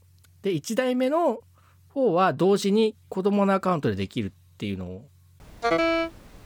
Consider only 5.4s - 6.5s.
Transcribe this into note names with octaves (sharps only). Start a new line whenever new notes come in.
A#3
E3
E4